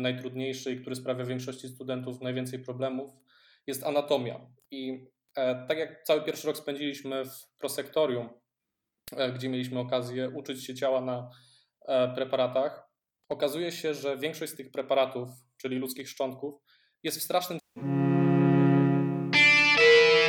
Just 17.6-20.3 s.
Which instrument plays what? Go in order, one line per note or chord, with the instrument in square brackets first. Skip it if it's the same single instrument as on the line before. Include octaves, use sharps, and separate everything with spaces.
[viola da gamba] C#3 F3
[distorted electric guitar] D4
[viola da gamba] A#4 [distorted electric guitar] B4 E5